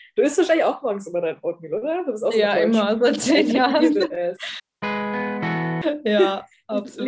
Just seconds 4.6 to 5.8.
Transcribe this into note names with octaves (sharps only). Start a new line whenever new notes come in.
G#3 G#4 B4
B3
E3 F#4 A4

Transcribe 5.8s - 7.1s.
ja, absolut.